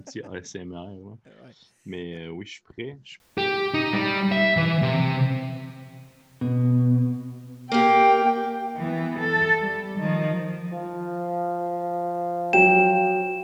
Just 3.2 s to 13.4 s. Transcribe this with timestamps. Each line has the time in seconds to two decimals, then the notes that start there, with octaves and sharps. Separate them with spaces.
3.38 G4
3.74 D#4
3.93 G3
4.32 E5
4.57 E3
4.82 C3
6.41 B2
7.72 A#3 G4 G5
8.77 E3 B3
9.20 A4
9.61 G3
9.99 D#3 F3
10.73 F3
12.53 F#3 G5 E7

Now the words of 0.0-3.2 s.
petit ASMR. Mais euh, oui, je suis prêt. Je suis